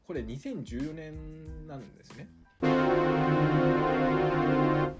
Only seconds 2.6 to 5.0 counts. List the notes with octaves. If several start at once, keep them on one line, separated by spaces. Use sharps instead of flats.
D3 D#3 C4 F4 F#4 C5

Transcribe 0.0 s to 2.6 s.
これ2014年なんですね。